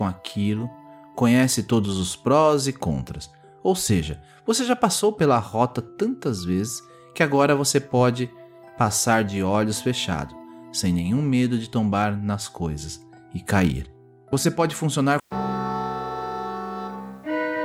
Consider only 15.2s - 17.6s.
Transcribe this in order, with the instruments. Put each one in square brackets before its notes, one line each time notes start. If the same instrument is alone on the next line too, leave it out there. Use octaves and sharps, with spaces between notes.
[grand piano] C2 [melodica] F#4 A4
[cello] D#4 B4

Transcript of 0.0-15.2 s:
aquilo, conhece todos os prós e contras. Ou seja, você já passou pela rota tantas vezes que agora você pode passar de olhos fechados, sem nenhum medo de tombar nas coisas e cair. Você pode funcionar